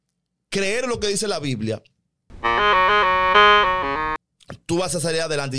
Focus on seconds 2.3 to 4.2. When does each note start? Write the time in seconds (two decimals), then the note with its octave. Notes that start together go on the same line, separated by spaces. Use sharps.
2.44 A#2
2.59 G#3
2.73 F#3
2.89 G#3
3.03 F#3
3.34 G#3
3.64 F#3
3.83 C#3
3.95 D#3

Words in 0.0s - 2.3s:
creer lo que dice la Biblia,